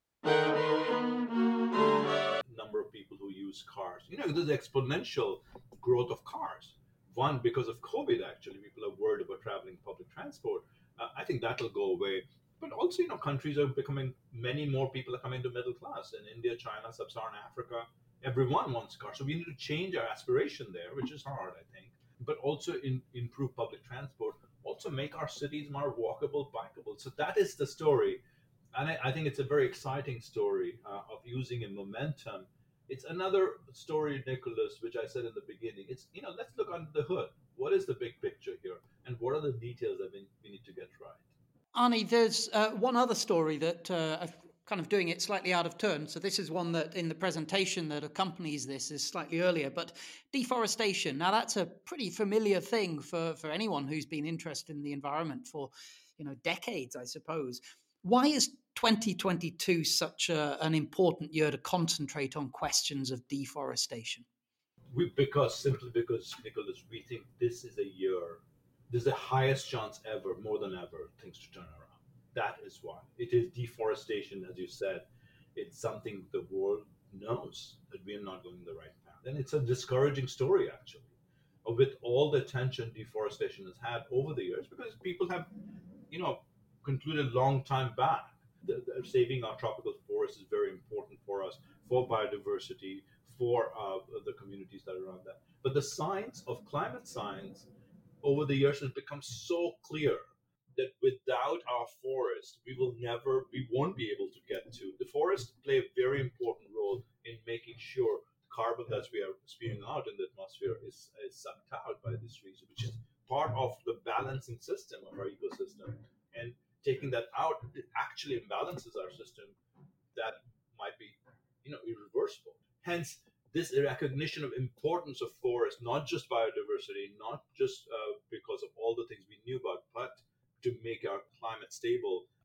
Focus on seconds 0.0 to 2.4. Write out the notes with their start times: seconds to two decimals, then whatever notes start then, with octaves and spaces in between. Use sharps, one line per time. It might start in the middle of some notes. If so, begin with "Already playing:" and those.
0.23 D3 D#3 D#4 A#4 F#5 G5
0.53 D#3 A#4 B4 C6
0.90 B3
1.29 A#3 F#4
1.74 D3 G3 A3 G#5 A#5 C6
2.07 C#5 D5 E5 F#5